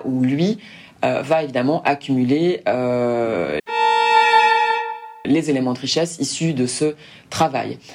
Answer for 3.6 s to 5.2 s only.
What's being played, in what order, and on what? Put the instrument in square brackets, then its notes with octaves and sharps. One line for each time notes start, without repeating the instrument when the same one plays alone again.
[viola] A#4 A5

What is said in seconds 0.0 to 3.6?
où lui euh, va évidemment accumuler euh,